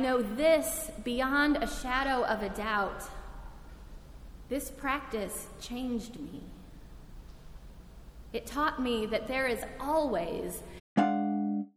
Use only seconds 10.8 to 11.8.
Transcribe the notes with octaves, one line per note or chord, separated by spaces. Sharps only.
G#3 D4 F5 F#5